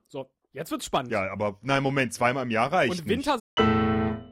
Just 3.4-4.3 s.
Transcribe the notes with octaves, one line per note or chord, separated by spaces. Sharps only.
E1 A2 A3 E6 B6 F#7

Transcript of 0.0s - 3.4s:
So, jetzt wird's spannend. Ja, aber nein, Moment, zweimal im Jahr reicht Und Winter nicht.